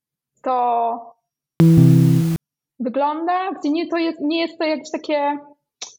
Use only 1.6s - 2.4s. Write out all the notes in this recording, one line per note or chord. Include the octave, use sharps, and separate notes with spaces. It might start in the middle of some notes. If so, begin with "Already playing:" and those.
Already playing: E3
C3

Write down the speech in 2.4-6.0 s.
wygląda, gdzie nie, to jest, nie jest to jakieś takie